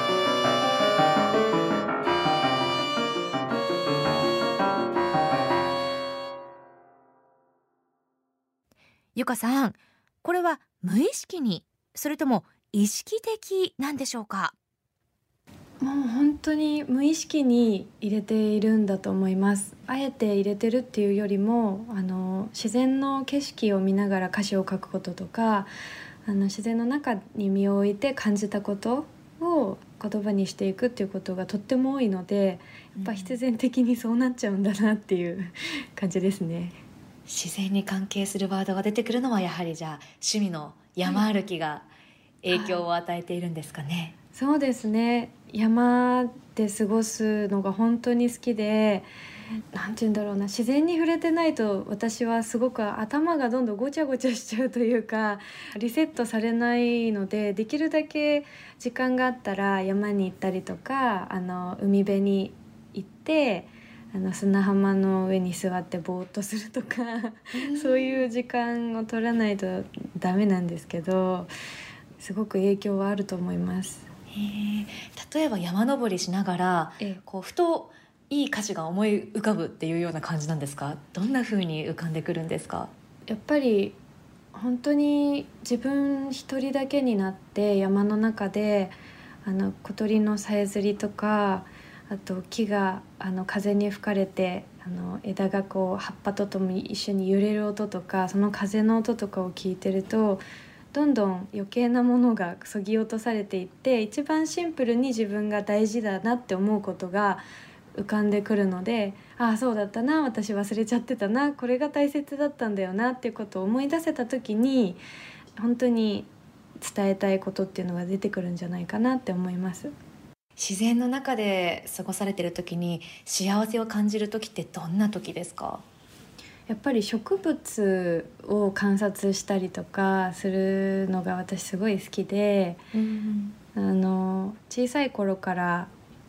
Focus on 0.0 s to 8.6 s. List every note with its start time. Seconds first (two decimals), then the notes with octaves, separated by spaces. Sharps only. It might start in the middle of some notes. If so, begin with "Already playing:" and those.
Already playing: B1 D5
0.08 F#3
0.26 B2
0.44 B1
0.62 C4
0.80 G#3
0.98 D#3
1.16 G#2
1.34 A3
1.53 E3
1.70 G#2
1.88 G#1
2.06 F2 D5
2.25 D#3
2.43 C3
2.60 F2
2.79 D4
2.96 A#3
3.15 F3
3.33 C3
3.51 A#3 C#5
3.69 F3
3.86 D3
4.05 D#2
4.22 A#2
4.41 A#3
4.59 G3
4.77 A#2
4.95 F2 C#5
5.13 D#3
5.31 C3
5.50 F2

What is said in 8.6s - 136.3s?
ゆかさん、これは無意識に、それとも意識的なんでしょうか？もう本当に無意識に入れているんだと思いますあえて入れてるっていうよりもあの自然の景色を見ながら歌詞を書くこととかあの自然の中に身を置いて感じたことを言葉にしていくっていうことがとっても多いのでやっぱ必然的にそうなっちゃうんだなっていう感じですね。自然に関係するワードが出てくるのはやはりじゃあ趣味の山歩きが影響を与えているんですかね。はいそうですね山で過ごすのが本当に好きで何て言うんだろうな自然に触れてないと私はすごく頭がどんどんごちゃごちゃしちゃうというかリセットされないのでできるだけ時間があったら山に行ったりとかあの海辺に行ってあの砂浜の上に座ってぼーっとするとかそういう時間を取らないとダメなんですけどすごく影響はあると思います。例えば山登りしながら、こうふといい歌詞が思い浮かぶっていうような感じなんですか？どんな風に浮かんでくるんですか？やっぱり本当に自分一人だけになって山の中であの小鳥のさえずりとかあと木があの風に吹かれてあの枝がこう葉っぱとともに一緒に揺れる音とかその風の音とかを聞いてるとどんどん余計なものがそぎ落とされていって一番シンプルに自分が大事だなって思うことが浮かんでくるのでああそうだったな私忘れちゃってたなこれが大切だったんだよなっていうことを思い出せた時に本当に伝えたいことっていうのが出てくるんじゃないかなって思います。自然の中で過ごされてる時に幸せを感じる時ってどんな時ですか？やっぱり植物を観察したりとかするのが私すごい好きで、うん、あの小さい頃から